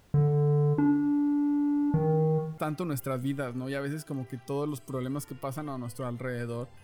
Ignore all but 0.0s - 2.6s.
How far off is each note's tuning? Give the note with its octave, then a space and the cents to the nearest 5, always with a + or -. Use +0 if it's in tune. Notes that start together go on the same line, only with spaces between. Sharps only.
D3 +0
D4 -20
D#3 +20